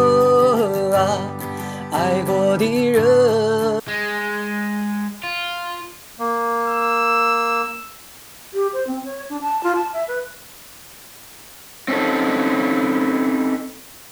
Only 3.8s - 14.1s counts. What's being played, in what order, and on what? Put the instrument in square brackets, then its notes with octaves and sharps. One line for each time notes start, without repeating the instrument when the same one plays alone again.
[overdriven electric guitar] G#3
F4
[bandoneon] A#3
[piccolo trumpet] E6
[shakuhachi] G4
C5
C4
C#5
D4
A5
F4
A5
E5
B4
[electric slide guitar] C4 C#4 D#4 A4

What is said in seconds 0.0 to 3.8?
啊？爱过的人，